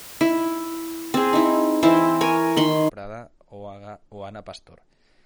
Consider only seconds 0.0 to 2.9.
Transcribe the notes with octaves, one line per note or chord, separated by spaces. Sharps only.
E4
C4 G#4
D#4 E4
E3 C4 E4 C5
A#4 C#5 G#5
D#3 B5 C6